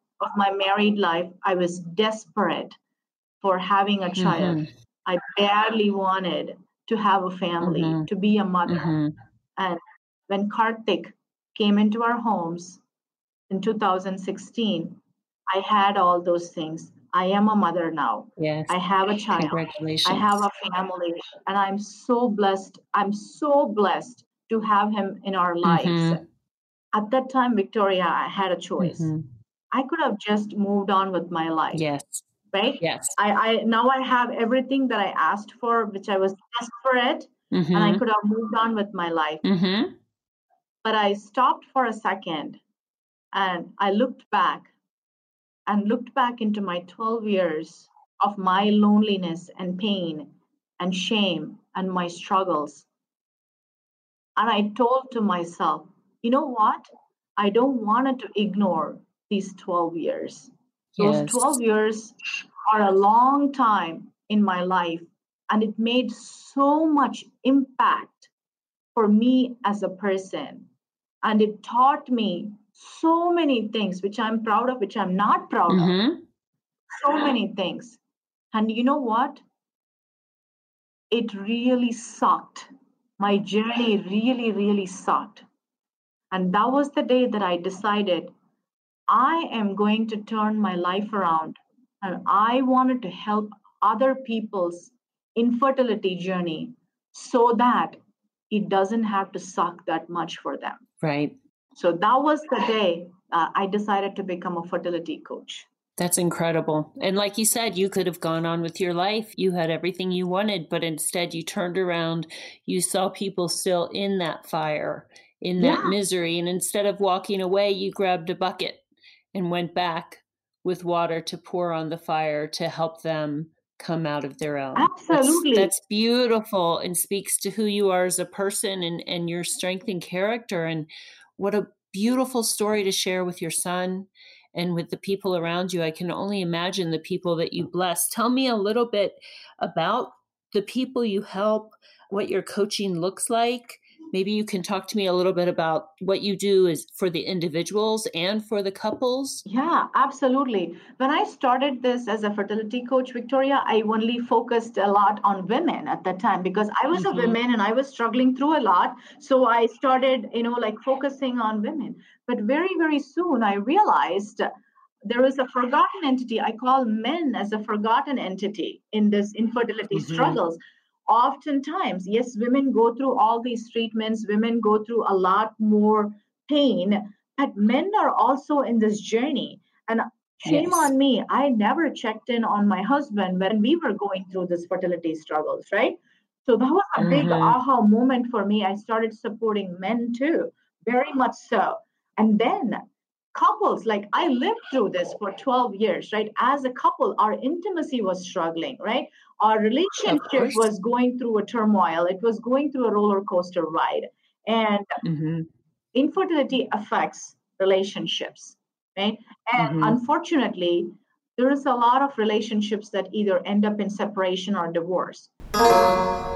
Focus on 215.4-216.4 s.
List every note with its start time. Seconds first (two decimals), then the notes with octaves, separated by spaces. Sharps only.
215.54 G#3
215.59 A#3
215.65 F4
215.70 F#3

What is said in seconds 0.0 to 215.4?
of my married life i was desperate for having a child mm-hmm. i barely wanted to have a family mm-hmm. to be a mother mm-hmm. and when karthik came into our homes in 2016 i had all those things I am a mother now. Yes. I have a child. Congratulations. I have a family. And I'm so blessed. I'm so blessed to have him in our lives. Mm-hmm. At that time, Victoria, I had a choice. I could have just moved on with my life. Yes. Right? Yes. I, I now I have everything that I asked for, which I was desperate, mm-hmm. and I could have moved on with my life. Mm-hmm. But I stopped for a second and I looked back and looked back into my 12 years of my loneliness and pain and shame and my struggles. And I told to myself, you know what? I don't want to ignore these 12 years. Those 12 years are a long time in my life, and it made so much impact for me as a person. And it taught me so many things which I'm proud of, which I'm not proud mm-hmm. of. So many things. And you know what? It really sucked. My journey really, really sucked. And that was the day that I decided I am going to turn my life around. And I wanted to help other people's infertility journey so that it doesn't have to suck that much for them. Right. So that was the day uh, I decided to become a fertility coach. That's incredible. And like you said, you could have gone on with your life. You had everything you wanted, but instead you turned around. You saw people still in that fire, in that yeah. misery. And instead of walking away, you grabbed a bucket and went back with water to pour on the fire to help them come out of their own. Absolutely. That's, that's, beautiful and speaks to who you are as a person and, and your strength and character. And what a beautiful story to share with your son and with the people around you. I can only imagine the people that you bless. Tell me a little bit about the people you help, what your coaching looks like, maybe you can talk to me a little bit about what you do is for the individuals and for the couples? Yeah absolutely. When i started this as a fertility coach victoria i only focused a lot on women at that time because i was mm-hmm. a woman and i was struggling through a lot. So i started you know like focusing on women. But very very soon i realized there is a forgotten entity i call men as a forgotten entity in this infertility mm-hmm. struggles oftentimes, yes, women go through all these treatments, women go through a lot more pain, but men are also in this journey. And shame yes. on me, I never checked in on my husband when we were going through this fertility struggles, right? So that was a big mm-hmm. aha moment for me. I started supporting men too, very much so. And then couples like i lived through this for 12 years right? As a couple our intimacy was struggling right? Our relationship was going through a turmoil. It was going through a roller coaster ride. And mm-hmm. infertility affects relationships right? And mm-hmm. unfortunately there is a lot of relationships that either end up in separation or divorce.